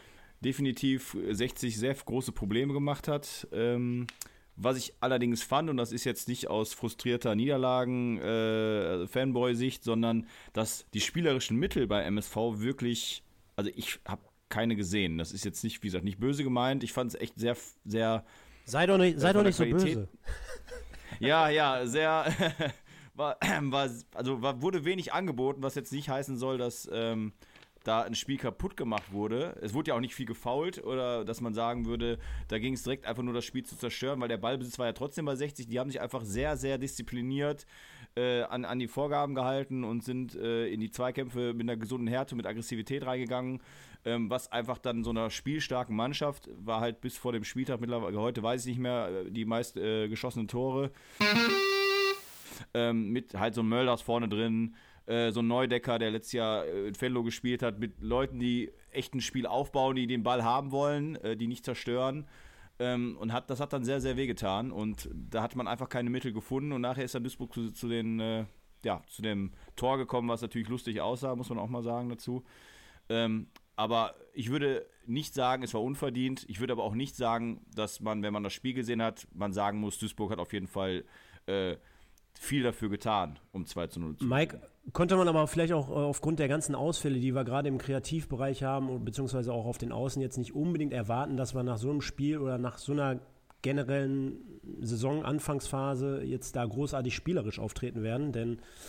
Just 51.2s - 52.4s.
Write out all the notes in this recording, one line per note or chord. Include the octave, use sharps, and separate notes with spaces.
G#3
A#3
G4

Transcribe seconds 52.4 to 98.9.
ähm, mit halt so Mölders vorne drin, äh, so ein Neudecker, der letztes Jahr äh, in Fellow gespielt hat, mit Leuten, die echt ein Spiel aufbauen, die den Ball haben wollen, äh, die nicht zerstören. Ähm, und hat, das hat dann sehr, sehr wehgetan. Und da hat man einfach keine Mittel gefunden. Und nachher ist dann Duisburg zu, zu den, äh, ja, zu dem Tor gekommen, was natürlich lustig aussah, muss man auch mal sagen dazu. Ähm, aber ich würde nicht sagen, es war unverdient. Ich würde aber auch nicht sagen, dass man, wenn man das Spiel gesehen hat, man sagen muss, Duisburg hat auf jeden Fall äh, viel dafür getan, um 2 zu 0 zu Mike, konnte man aber vielleicht auch äh, aufgrund der ganzen Ausfälle, die wir gerade im Kreativbereich haben, beziehungsweise auch auf den Außen jetzt nicht unbedingt erwarten, dass wir nach so einem Spiel oder nach so einer generellen Saisonanfangsphase jetzt da großartig spielerisch auftreten werden, denn